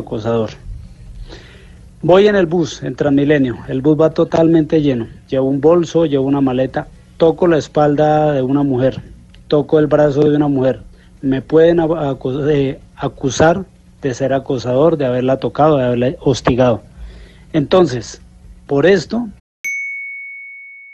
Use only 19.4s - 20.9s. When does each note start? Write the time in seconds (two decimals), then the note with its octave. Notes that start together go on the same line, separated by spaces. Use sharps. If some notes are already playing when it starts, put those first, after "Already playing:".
19.64 C#7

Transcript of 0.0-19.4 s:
acosador. Voy en el bus, en Transmilenio, el bus va totalmente lleno. Llevo un bolso, llevo una maleta, toco la espalda de una mujer, toco el brazo de una mujer. Me pueden eh, acusar de ser acosador, de haberla tocado, de haberla hostigado. Entonces, por esto